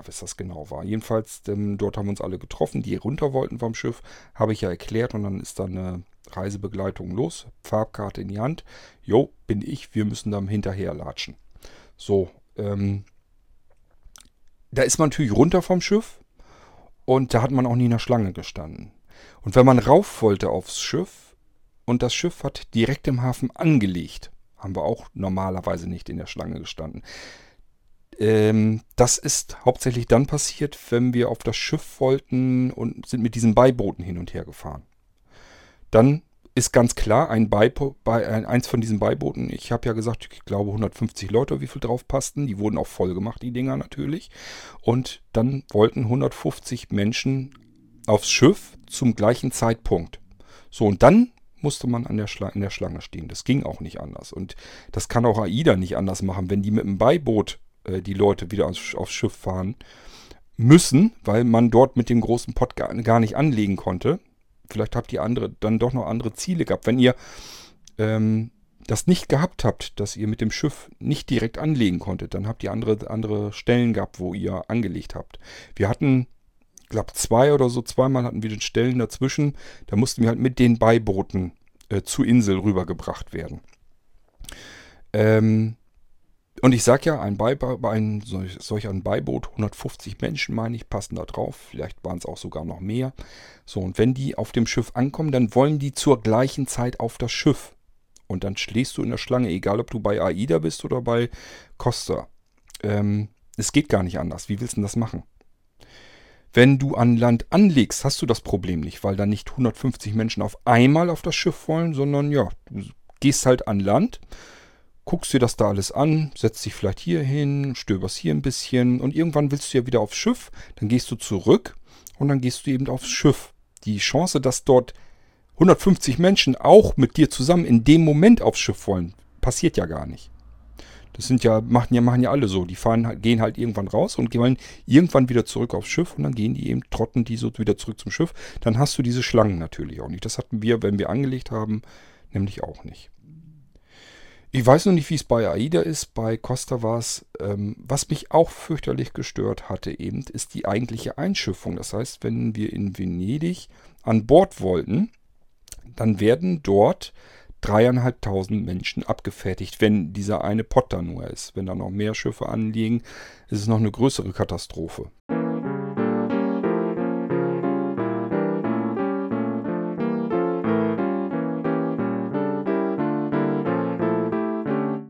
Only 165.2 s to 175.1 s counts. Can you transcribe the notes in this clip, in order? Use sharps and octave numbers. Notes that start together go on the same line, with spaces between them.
E3 A#3 C#4
C#3 G3 C#4
A#2 G3 A#3 D4 A4
G3 A#3 C#4
F3 A3 E4 G4 A#4
F3 A#3 C#4
C#3 F3 C#4 F4 A#4
C#3 G3 C#4 F4
A#2 G3 A#3 E4
E3 G3 D4 G4 A#4
A#2 A3 C#4 E4 A4
G3 C#4 G4
A#2 A3 C#4
F3 A3 D4
E3 G3 A#3
F3 C#4 F4 A4
A2 E3 A3 E4 A#4
G3 C#4 F4
E3 A#3 C#4
E3 A#3 C#4 G4
A#2 G3 C#4
C#3 G3 D4 A4
G3 C#4 E4 G4 A#4
D3 A3 D4 F4
D3 G3 A#3 E4 A#4
A#2 F3 C#4 F4 A4
A#2 F3 A3 E4 A4
A3 E4 G4
D3 A3 C#4 G4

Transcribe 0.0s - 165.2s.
was das genau war. Jedenfalls, ähm, dort haben wir uns alle getroffen, die runter wollten vom Schiff, habe ich ja erklärt und dann ist da eine Reisebegleitung los, Farbkarte in die Hand. Jo, bin ich, wir müssen dann hinterher latschen. So, ähm, da ist man natürlich runter vom Schiff und da hat man auch nie in der Schlange gestanden. Und wenn man rauf wollte aufs Schiff, und das Schiff hat direkt im Hafen angelegt. Haben wir auch normalerweise nicht in der Schlange gestanden. Ähm, das ist hauptsächlich dann passiert, wenn wir auf das Schiff wollten und sind mit diesen Beibooten hin und her gefahren. Dann ist ganz klar, ein Beibo bei, eins von diesen Beibooten, ich habe ja gesagt, ich glaube 150 Leute, wie viel drauf passten. Die wurden auch voll gemacht, die Dinger natürlich. Und dann wollten 150 Menschen aufs Schiff zum gleichen Zeitpunkt. So, und dann musste man an der in der Schlange stehen. Das ging auch nicht anders. Und das kann auch AIDA nicht anders machen, wenn die mit dem Beiboot äh, die Leute wieder aufs, aufs, Schiff fahren müssen, weil man dort mit dem großen Pott gar, gar, nicht anlegen konnte. Vielleicht habt ihr andere, dann doch noch andere Ziele gehabt. Wenn ihr ähm, das nicht gehabt habt, dass ihr mit dem Schiff nicht direkt anlegen konntet, dann habt ihr andere, andere Stellen gehabt, wo ihr angelegt habt. Wir hatten glaube zwei oder so, zweimal hatten wir den Stellen dazwischen. Da mussten wir halt mit den Beibooten äh, zur Insel rübergebracht werden. Ähm, Und ich sage ja, ein, Beiba ein solch, solch ein Beiboot, 150 Menschen meine ich, passen da drauf. Vielleicht waren es auch sogar noch mehr. So, und wenn die auf dem Schiff ankommen, dann wollen die zur gleichen Zeit auf das Schiff. Und dann stehst du in der Schlange, egal ob du bei AIDA bist oder bei Costa. Ähm, es geht gar nicht anders. Wie willst du denn das machen? Wenn du an Land anlegst, hast du das Problem nicht, weil da nicht 150 Menschen auf einmal auf das Schiff wollen, sondern ja, du gehst halt an Land guckst dir das da alles an, setzt dich vielleicht hier hin, stöberst hier ein bisschen und irgendwann willst du ja wieder aufs Schiff, dann gehst du zurück und dann gehst du eben aufs Schiff. Die Chance, dass dort 150 Menschen auch mit dir zusammen in dem Moment aufs Schiff wollen, passiert ja gar nicht. Das sind ja, machen ja, machen ja alle so. Die fahren, gehen halt irgendwann raus und wollen irgendwann wieder zurück aufs Schiff und dann gehen die eben, trotten die so wieder zurück zum Schiff. Dann hast du diese Schlangen natürlich auch nicht. Das hatten wir, wenn wir angelegt haben, nämlich auch nicht. Ich weiß noch nicht, wie es bei AIDA ist. Bei Costa war es, ähm, was mich auch fürchterlich gestört hatte eben, ist die eigentliche Einschiffung. Das heißt, wenn wir in Venedig an Bord wollten, dann werden dort dreieinhalbtausend Menschen abgefertigt, wenn dieser eine Pott da nur ist. Wenn da noch mehr Schiffe anliegen, ist es noch eine größere Katastrophe.